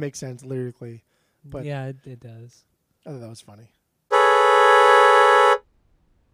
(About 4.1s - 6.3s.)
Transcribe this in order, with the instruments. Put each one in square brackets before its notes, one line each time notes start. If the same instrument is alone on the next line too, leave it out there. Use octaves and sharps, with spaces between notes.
[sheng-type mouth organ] G#4 A4 B4 C#5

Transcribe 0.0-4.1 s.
makes sense lyrically. But yeah, it, it does. I thought that was funny.